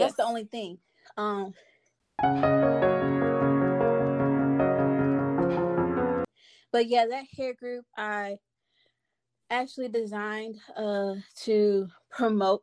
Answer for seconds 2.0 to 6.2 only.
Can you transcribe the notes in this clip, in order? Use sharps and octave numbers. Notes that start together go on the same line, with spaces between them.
G#5
C#3 F#5
C#3 D#5
A#3 C#5
F#3 C#5
C#3
A#3
C#3
F#3
A#3
C#3
C#3
C#3
F#3 D#5
C#3
C#3
C#3
F3
F3
F2
B3